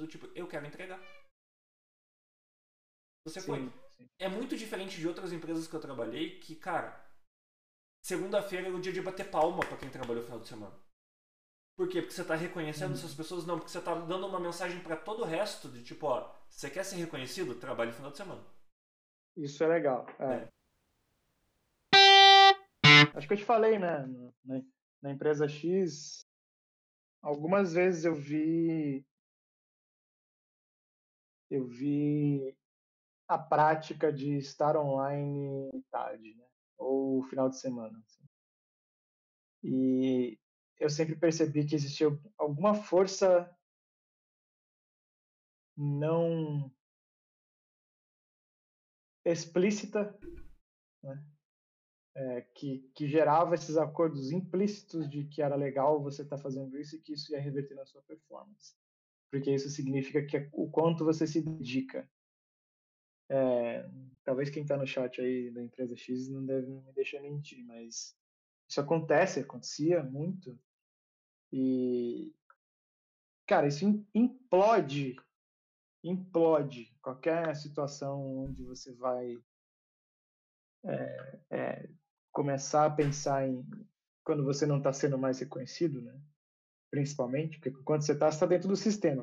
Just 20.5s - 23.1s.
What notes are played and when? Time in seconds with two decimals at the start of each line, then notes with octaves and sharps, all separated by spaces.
21.93 G4
22.84 D3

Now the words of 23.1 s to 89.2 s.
Acho que eu te falei, né? Na, na empresa X, algumas vezes eu vi. Eu vi a prática de estar online tarde, né? Ou final de semana. Assim. E eu sempre percebi que existia alguma força não explícita né? é, que, que gerava esses acordos implícitos de que era legal você estar tá fazendo isso e que isso ia reverter na sua performance. Porque isso significa que o quanto você se dedica. É, talvez quem está no chat aí da empresa X não deve me deixar mentir, mas isso acontece, acontecia muito. E, cara, isso implode, implode qualquer situação onde você vai é, é, começar a pensar em quando você não está sendo mais reconhecido, né? Principalmente, porque quando você está, está dentro do sistema.